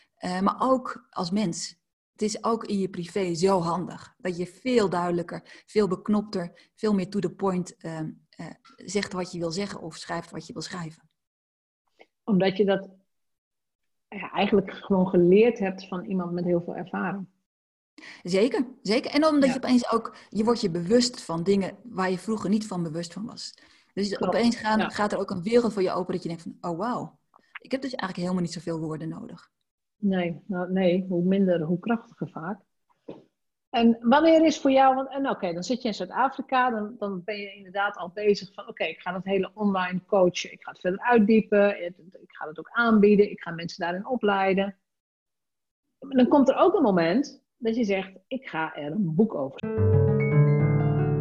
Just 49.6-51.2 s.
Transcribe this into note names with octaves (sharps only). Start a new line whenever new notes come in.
A3
G2
C#3
G#3
C#7
D3
C7
A1
F5
F#4